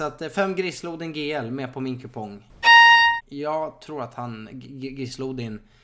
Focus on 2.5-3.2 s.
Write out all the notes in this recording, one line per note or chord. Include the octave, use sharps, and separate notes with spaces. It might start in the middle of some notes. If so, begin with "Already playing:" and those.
A#5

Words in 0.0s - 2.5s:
Så att fem Grislodin GL med på min kupong.